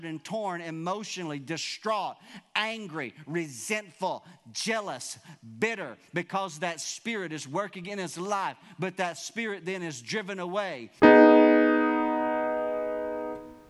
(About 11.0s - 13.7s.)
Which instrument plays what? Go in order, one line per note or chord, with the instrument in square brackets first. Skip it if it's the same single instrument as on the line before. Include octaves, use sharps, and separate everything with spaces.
[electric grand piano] B3 D#4 G#4